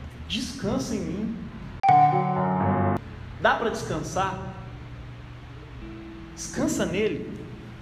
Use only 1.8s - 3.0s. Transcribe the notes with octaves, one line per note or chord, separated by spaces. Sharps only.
G5
D3 F#5
F#3
F#2
G1